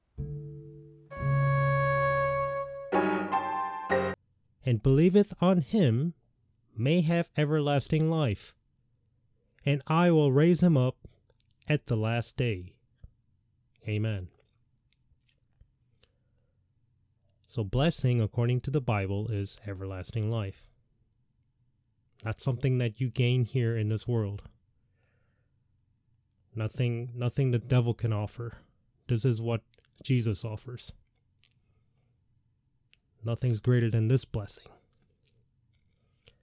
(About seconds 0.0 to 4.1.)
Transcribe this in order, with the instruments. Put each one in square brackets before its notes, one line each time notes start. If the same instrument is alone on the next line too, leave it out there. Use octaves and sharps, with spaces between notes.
[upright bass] D3 E4
[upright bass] D1 C#3 [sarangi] C#5
[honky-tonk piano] G1 F#3 G3 D#4 C#5 G#5
G5 A5 C6
F#1 G4 C5 A#6